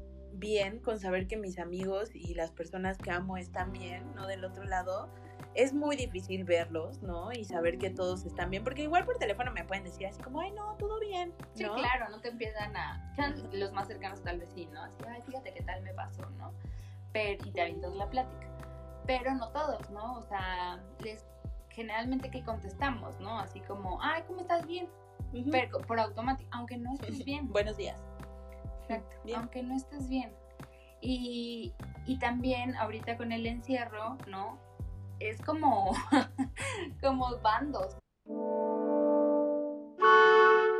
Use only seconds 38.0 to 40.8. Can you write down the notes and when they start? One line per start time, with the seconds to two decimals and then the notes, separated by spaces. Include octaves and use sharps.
38.28 A3 B3 D4
40.02 F#4 A4 C#6 F#6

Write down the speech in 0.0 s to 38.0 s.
bien con saber que mis amigos y las personas que amo están bien, ¿no? Del otro lado es muy difícil verlos, ¿no? Y saber que todos están bien, porque igual por teléfono me pueden decir así como, ay, no, todo bien. ¿no? Sí, claro, no te empiezan a, los más cercanos tal vez sí, ¿no? Así, ay, fíjate qué tal me pasó, ¿no? Pero, y te avientas la plática. Pero no todos, ¿no? O sea, les, generalmente que contestamos, ¿no? Así como, ay, ¿cómo estás bien? Pero por automático, aunque no estés bien. Buenos días. Exacto, aunque no estés bien. Y, y también ahorita con el encierro, ¿no? es como, como bandos,